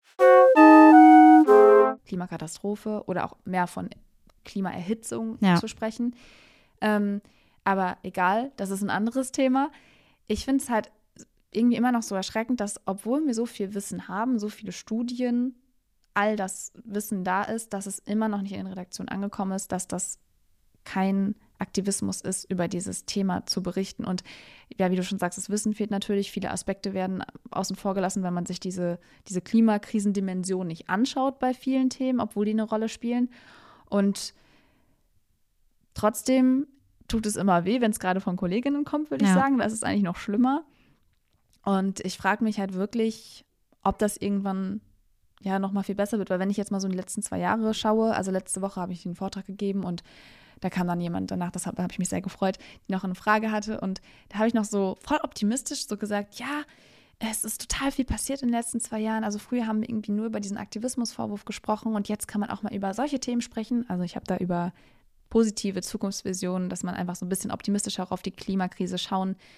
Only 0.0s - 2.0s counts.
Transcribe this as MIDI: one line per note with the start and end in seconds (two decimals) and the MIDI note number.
0.20 0.42 66
0.20 0.52 72
0.56 1.42 63
0.56 0.90 68
0.56 0.90 75
0.56 0.90 81
0.91 1.36 78
1.47 1.89 57
1.47 1.89 60
1.47 1.81 68